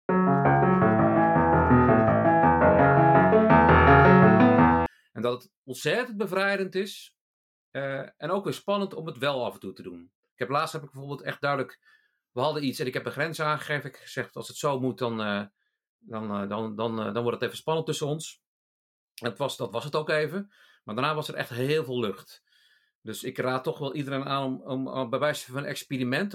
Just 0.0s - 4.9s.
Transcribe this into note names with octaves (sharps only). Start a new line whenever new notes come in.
F#3
C#3
C#2
F#3
A2
A1
E3
E2
E1
B2
A2
A1
E3
E2
F#1
C#3
E3
F#2
A3
E2
E1
C#3
F#3
A2
B3
E2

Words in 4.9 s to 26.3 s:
En dat het ontzettend bevrijdend is en ook weer spannend om het wel af en toe te doen. Ik heb laatst heb ik bijvoorbeeld echt duidelijk, we hadden iets en ik heb een grens aangegeven. Ik heb gezegd, als het zo moet, dan, eh, dan, eh, dan, dan, eh, dan wordt het even spannend tussen ons. Het was, dat was het ook even. Maar daarna was er echt heel veel lucht. Dus ik raad toch wel iedereen aan om, om, om bij wijze van een experiment,